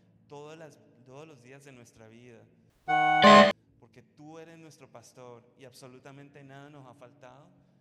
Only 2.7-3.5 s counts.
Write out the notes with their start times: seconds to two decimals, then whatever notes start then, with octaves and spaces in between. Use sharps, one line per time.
2.88 D#3 F#5
3.24 G#3 D5 E5 C6